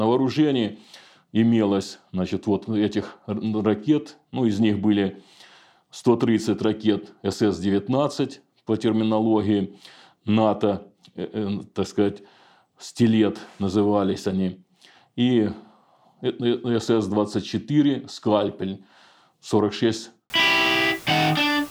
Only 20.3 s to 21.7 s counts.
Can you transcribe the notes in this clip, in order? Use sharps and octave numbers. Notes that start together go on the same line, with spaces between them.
E4 G4
D#3 F#5
D4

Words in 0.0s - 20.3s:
На вооружении имелось значит, вот этих ракет, ну, из них были 130 ракет СС-19 по терминологии НАТО, э, э, так сказать, стилет назывались они, и СС-24 «Скальпель» 46